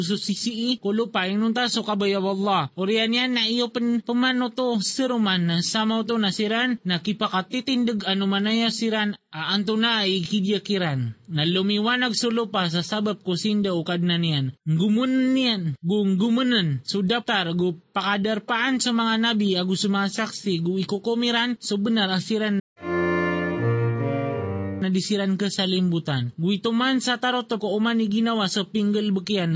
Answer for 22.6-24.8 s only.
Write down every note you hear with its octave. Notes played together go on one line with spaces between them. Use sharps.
F2 D4 F4
A#2 A#3
C#3 A#3
G2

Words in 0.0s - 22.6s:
gusto sisii ko lupa inunta so kabayaw Allah. Orian yan na iyo pan pumano to siruman na samaw to nasiran na kipakatitindig ano siran aanto na ay kidyakiran. Na lumiwanag so lupa sa sabab ko sinda ukad na niyan. Gumunan niyan, gung gumunan, so daptar gu pakadarpaan sa mga nabi agu sumasaksi gu ikukumiran so benar asiran